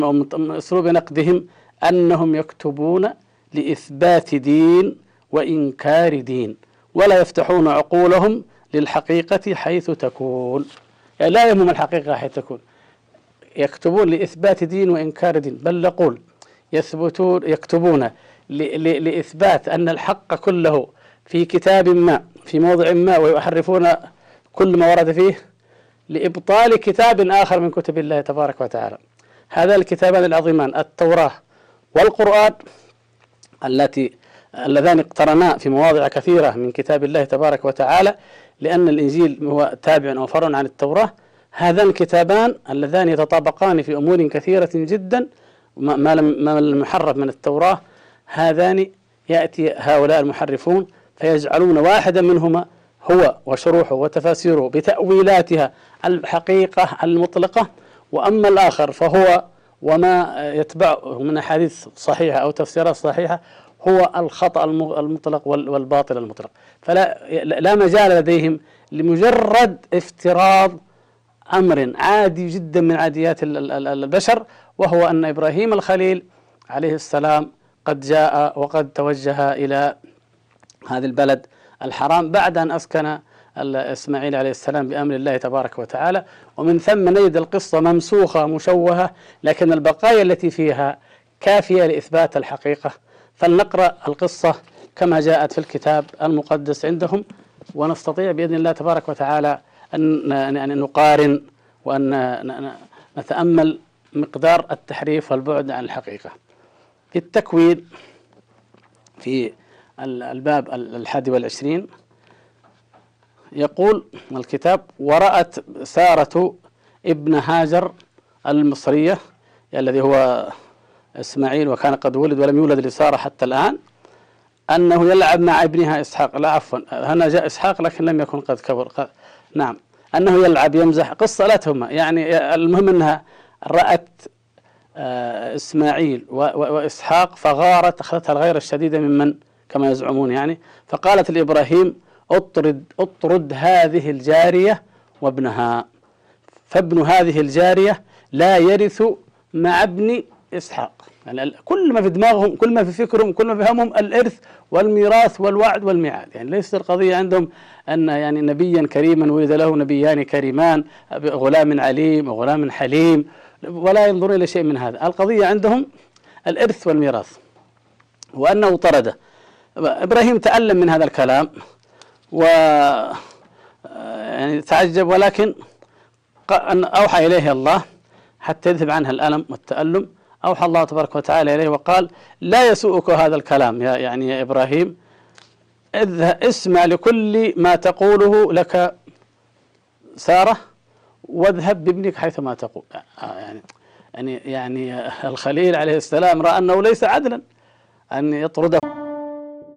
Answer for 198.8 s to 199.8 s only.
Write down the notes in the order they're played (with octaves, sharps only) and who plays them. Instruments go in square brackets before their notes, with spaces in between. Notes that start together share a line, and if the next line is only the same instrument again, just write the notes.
[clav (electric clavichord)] D4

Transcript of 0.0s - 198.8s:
أو من أسلوب نقدهم أنهم يكتبون لإثبات دين وإنكار دين ولا يفتحون عقولهم للحقيقة حيث تكون. يعني لا يهم الحقيقة حيث تكون. يكتبون لإثبات دين وإنكار دين. بل نقول يثبتون يكتبون لإثبات أن الحق كله في كتاب ما في موضع ما ويحرفون كل ما ورد فيه لإبطال كتاب آخر من كتب الله تبارك وتعالى. هذا الكتابان العظيمان التوراة والقرآن التي اللذان اقترنا في مواضع كثيرة من كتاب الله تبارك وتعالى لأن الإنجيل هو تابع أو فرع عن التوراة. هذان الكتابان اللذان يتطابقان في أمور كثيرة جدا ما لم ما لم يحرف من التوراة. هذان يأتي هؤلاء المحرفون فيجعلون واحدا منهما هو وشروحه وتفاسيره بتأويلاتها الحقيقة المطلقة وأما الآخر فهو وما يتبعه من أحاديث صحيحة أو تفسيرات صحيحة هو الخطأ المطلق والباطل المطلق. فلا لا مجال لديهم لمجرد افتراض أمر عادي جدا من عاديات البشر وهو أن إبراهيم الخليل عليه السلام قد جاء وقد توجه إلى هذا البلد الحرام بعد أن أسكن إسماعيل عليه السلام بأمر الله تبارك وتعالى. ومن ثم نجد القصة ممسوخة مشوهة لكن البقايا التي فيها كافية لإثبات الحقيقة. فلنقرأ القصة كما جاءت في الكتاب المقدس عندهم ونستطيع بإذن الله تبارك وتعالى أن نقارن وأن نتأمل مقدار التحريف والبعد عن الحقيقة. في التكوين في الباب الحادي والعشرين يقول الكتاب ورأت سارة ابن هاجر المصرية الذي هو إسماعيل وكان قد ولد ولم يولد لسارة حتى الآن أنه يلعب مع ابنها إسحاق. لا عفوا هنا جاء إسحاق لكن لم يكن قد كبر نعم. أنه يلعب يمزح قصة لا تهمة يعني المهم أنها رأت آه، إسماعيل وإسحاق فغارت أخذتها الغيرة الشديدة ممن كما يزعمون يعني فقالت لإبراهيم اطرد اطرد هذه الجارية وابنها. فابن هذه الجارية لا يرث مع ابن إسحاق. يعني كل ما في دماغهم كل ما في فكرهم كل ما في همهم الإرث والميراث والوعد والميعاد. يعني ليست القضية عندهم أن يعني نبيا كريما ولد له نبيان كريمان غلام عليم وغلام حليم ولا ينظرون إلى شيء من هذا. القضية عندهم الإرث والميراث وأنه طرده. إبراهيم تألم من هذا الكلام و يعني تعجب ولكن أوحى إليه الله حتى يذهب عنها الألم والتألم. أوحى الله تبارك وتعالى إليه وقال لا يسوءك هذا الكلام يا يعني يا إبراهيم. اسمع لكل ما تقوله لك سارة واذهب بابنك حيث ما تقول يعني يعني يعني الخليل عليه السلام رأى أنه ليس عدلا. أن يطرده